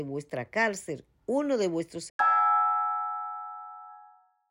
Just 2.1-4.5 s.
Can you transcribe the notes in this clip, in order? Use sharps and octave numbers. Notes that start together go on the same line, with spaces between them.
F#5 G#5 A#5 E6 G#6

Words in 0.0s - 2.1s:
vuestra cárcel uno de vuestros